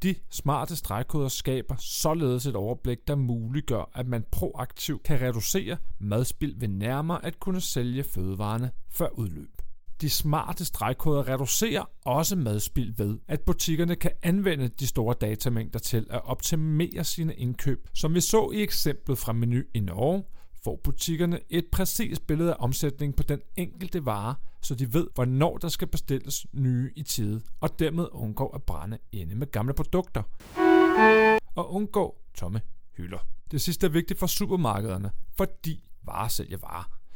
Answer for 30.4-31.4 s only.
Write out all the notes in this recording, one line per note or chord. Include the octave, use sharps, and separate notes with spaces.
E4 F#4
A3 A5